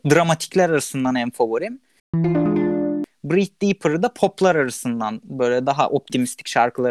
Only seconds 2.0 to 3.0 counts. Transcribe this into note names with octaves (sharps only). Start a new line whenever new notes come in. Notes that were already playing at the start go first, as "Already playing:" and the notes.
E3
F4
D4
G#3
D4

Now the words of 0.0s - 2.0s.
dramatikler arasından en favorim.